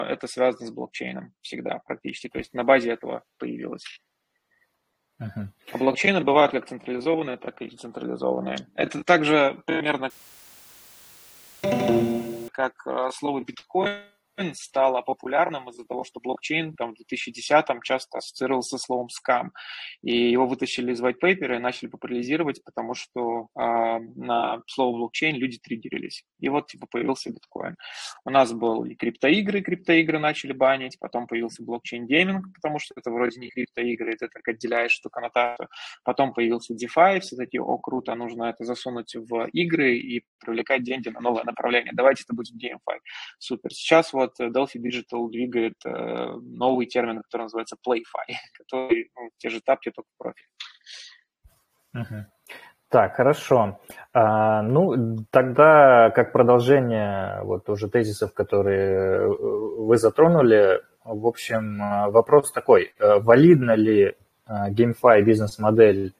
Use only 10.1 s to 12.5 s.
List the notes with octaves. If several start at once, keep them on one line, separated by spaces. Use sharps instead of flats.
G3
B3
G3
A#2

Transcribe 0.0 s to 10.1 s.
это связано с блокчейном всегда практически. То есть на базе этого появилось. Uh-huh. А блокчейны бывают как централизованные, так и децентрализованные. Это также примерно